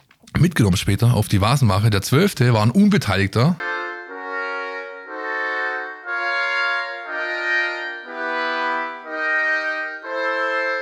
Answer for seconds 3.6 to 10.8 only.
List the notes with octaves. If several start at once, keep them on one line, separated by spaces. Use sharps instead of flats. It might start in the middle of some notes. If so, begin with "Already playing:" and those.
Already playing: D4 F4 A4 C5
C#4 F#4 A#4
D#4 F#4 A4 C5
F4 A#4 C#5 F5
D4 F4 A#4 D#5 G5
B3 E4 G4 B4
D#4 G4 A#4 D#5 G5
E4 A4 C5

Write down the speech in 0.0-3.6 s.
mitgenommen später auf die Vasenwache. Der zwölfte war ein Unbeteiligter.